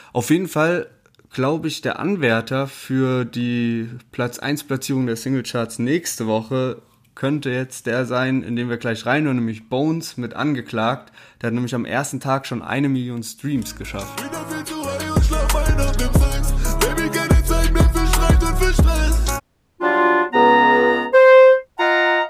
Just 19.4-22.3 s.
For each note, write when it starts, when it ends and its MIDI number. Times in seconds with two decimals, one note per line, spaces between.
19.81 20.22 54
19.81 20.22 55
19.81 20.22 62
19.81 20.22 65
20.33 21.04 37
20.33 21.04 59
20.33 21.04 82
21.13 21.52 72
21.78 22.21 65
21.78 22.21 75
21.78 22.21 77
21.78 22.21 78
21.78 22.21 82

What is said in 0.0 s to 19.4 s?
Auf jeden Fall glaube ich, der Anwärter für die Platz 1 Platzierung der Singlecharts nächste Woche könnte jetzt der sein, in den wir gleich reinhören, nämlich Bones mit angeklagt. Der hat nämlich am ersten Tag schon eine Million Streams geschafft. Dem Stress.